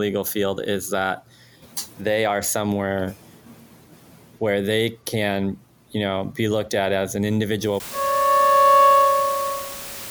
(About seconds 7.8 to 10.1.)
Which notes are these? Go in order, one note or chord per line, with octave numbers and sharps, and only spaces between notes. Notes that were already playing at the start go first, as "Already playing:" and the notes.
C#5 D5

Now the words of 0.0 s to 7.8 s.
legal field is that they are somewhere where they can, you know, be looked at as an individual